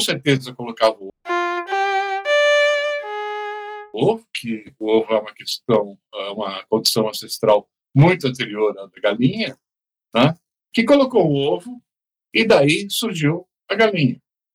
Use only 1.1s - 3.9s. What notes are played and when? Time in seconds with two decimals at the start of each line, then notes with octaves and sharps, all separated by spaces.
1.27 F4
1.68 G4
2.26 D5
3.02 G#4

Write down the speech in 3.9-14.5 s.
ovo, que o ovo é uma questão, é uma condição ancestral muito anterior à da galinha, né? que colocou o ovo e daí surgiu a galinha.